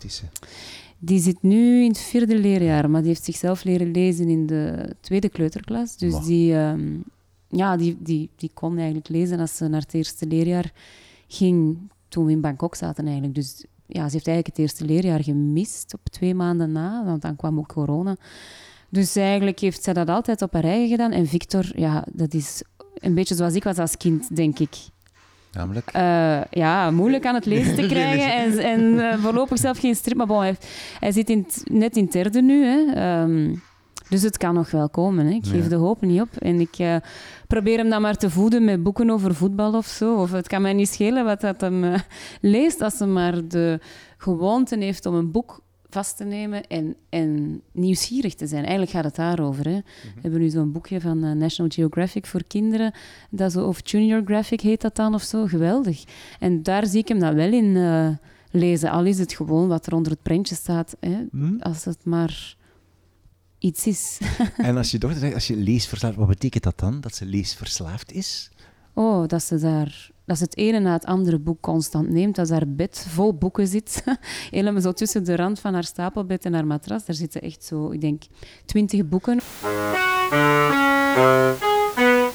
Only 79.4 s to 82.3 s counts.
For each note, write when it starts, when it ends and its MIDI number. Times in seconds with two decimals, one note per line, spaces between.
79.64 79.93 44
79.94 80.24 66
80.32 80.70 50
80.70 81.15 61
81.16 81.49 48
81.61 81.86 68
81.97 82.23 59